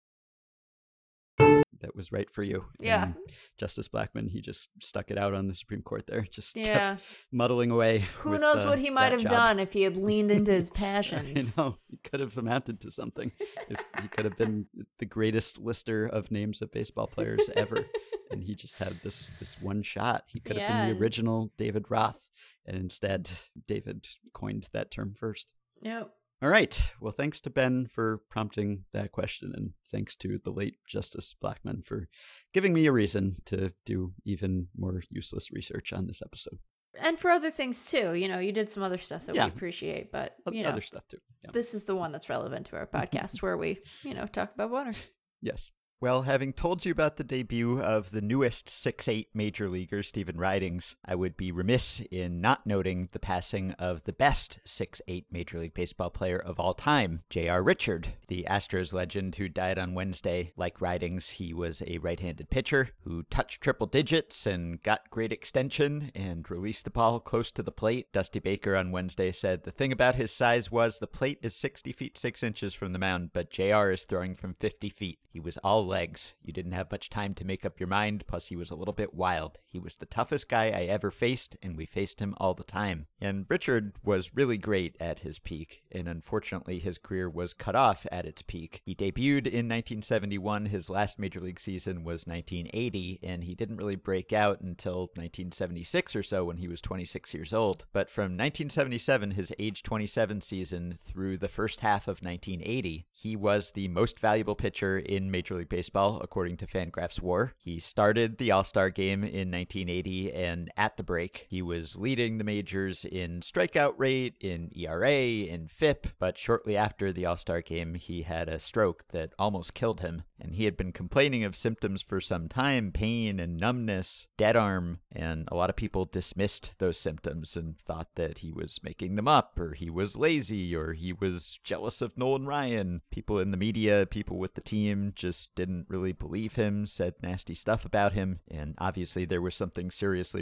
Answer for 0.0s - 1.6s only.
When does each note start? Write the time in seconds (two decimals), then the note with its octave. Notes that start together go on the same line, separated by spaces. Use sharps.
1.40 D3 A4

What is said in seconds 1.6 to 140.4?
that was right for you. Yeah. And Justice Blackmun, he just stuck it out on the Supreme Court there, just Yeah. muddling away. Who with, knows uh, what he might have job. done if he had leaned into his I passions. know he could have amounted to something. if he could have been the greatest lister of names of baseball players ever, and he just had this this one shot. He could have been the original David Roth, and instead David coined that term first. Yep. All right. Well, thanks to Ben for prompting that question, and thanks to the late Justice Blackmun for giving me a reason to do even more useless research on this episode. And for other things too. You know, you did some other stuff that Yeah. we appreciate, but you know, Other stuff too. Yeah. this is the one that's relevant to our podcast where we, you know, talk about water. Yes. Well, having told you about the debut of the newest 6'8 major leaguer, Stephen Ridings, I would be remiss in not noting the passing of the best 6'8 Major League Baseball player of all time, J.R. Richard, the Astros legend who died on Wednesday. Like Ridings, he was a right handed pitcher who touched triple digits and got great extension and released the ball close to the plate. Dusty Baker on Wednesday said the thing about his size was the plate is 60 feet 6 inches from the mound, but JR is throwing from 50 feet. He was all legs. You didn't have much time to make up your mind, plus, he was a little bit wild. He was the toughest guy I ever faced, and we faced him all the time. And Richard was really great at his peak, and unfortunately, his career was cut off at its peak. He debuted in 1971. His last major league season was 1980, and he didn't really break out until 1976 or so when he was 26 years old. But from 1977, his age 27 season, through the first half of 1980, he was the most valuable pitcher in Major League Baseball, according to Fangraphs WAR. He started the All Star game in 1980, and at the break, he was leading the majors in strikeout rate, in ERA, in FIP. But shortly after the All Star game, he had a stroke that almost killed him. And he had been complaining of symptoms for some time pain and numbness, dead arm. And a lot of people dismissed those symptoms and thought that he was making them up, or he was lazy, or he was jealous of Nolan Ryan. People in the media, people with the team just didn't really believe him, said nasty stuff about him. And obviously, there was something seriously